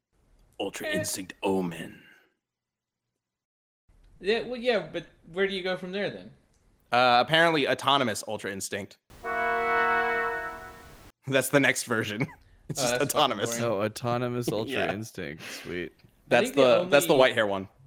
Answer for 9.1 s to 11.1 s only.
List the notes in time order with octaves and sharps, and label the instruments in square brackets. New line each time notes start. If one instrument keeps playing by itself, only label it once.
[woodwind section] A#3 E4 F#4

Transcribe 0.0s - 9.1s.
Ultra Eh. Instinct Omen. Yeah, well, yeah, but where do you go from there then? Uh, apparently, autonomous Ultra Instinct.